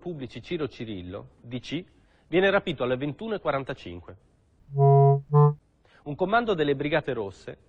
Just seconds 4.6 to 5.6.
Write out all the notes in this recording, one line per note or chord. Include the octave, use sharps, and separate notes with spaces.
C#3
D3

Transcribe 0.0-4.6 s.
pubblici Ciro Cirillo, DC, viene rapito alle 21.45.